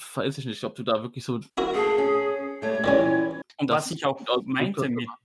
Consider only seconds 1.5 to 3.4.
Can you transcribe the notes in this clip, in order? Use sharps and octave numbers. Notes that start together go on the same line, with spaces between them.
E4 F#4 A#4
A#3 G#4 A4
C#4
G3 A3 C#5
A#2 D#3 E3 G3 C#4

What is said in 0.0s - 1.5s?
weiß ich nicht, ob du da wirklich so.